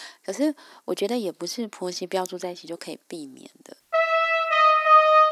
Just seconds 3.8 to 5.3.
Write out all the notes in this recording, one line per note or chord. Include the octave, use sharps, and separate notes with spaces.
E5
D#5
D#5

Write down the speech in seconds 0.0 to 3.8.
可是我觉得也不是婆媳不要住在一起就可以避免的。